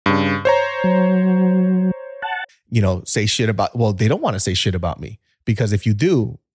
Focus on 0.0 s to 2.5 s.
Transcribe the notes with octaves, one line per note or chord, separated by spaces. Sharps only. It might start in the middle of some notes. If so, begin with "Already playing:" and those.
G2 C#3
C5 C#5 A#5
F#3
F#5 A5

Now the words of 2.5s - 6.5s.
you know, say shit about? Well, they don't want to say shit about me because if you do,